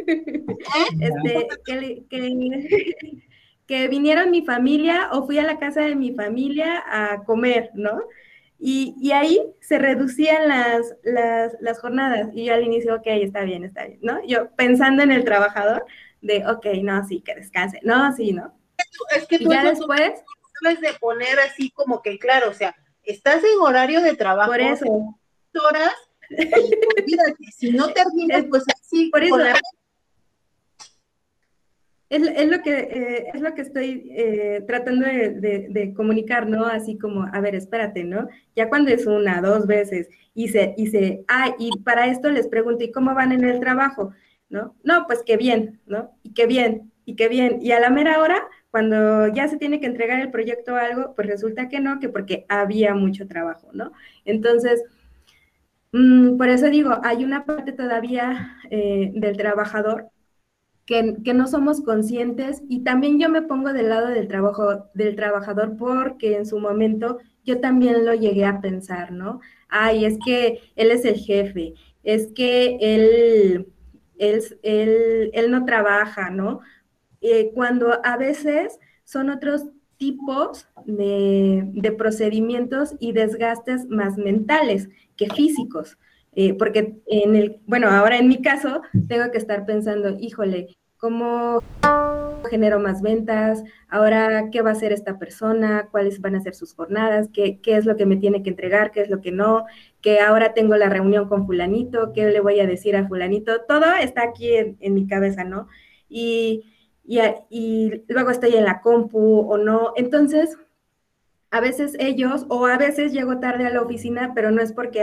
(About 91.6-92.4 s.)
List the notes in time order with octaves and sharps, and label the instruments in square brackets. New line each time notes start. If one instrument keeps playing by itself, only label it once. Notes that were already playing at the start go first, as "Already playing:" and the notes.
[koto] D4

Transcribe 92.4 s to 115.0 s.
genero más ventas? Ahora, ¿qué va a hacer esta persona? ¿Cuáles van a ser sus jornadas? ¿Qué, qué es lo que me tiene que entregar? ¿Qué es lo que no? Que ahora tengo la reunión con fulanito, ¿qué le voy a decir a fulanito? Todo está aquí en, mi cabeza, ¿no? Y, y, y luego estoy en la compu o no. Entonces, a veces ellos, o a veces llego tarde a la oficina, pero no es porque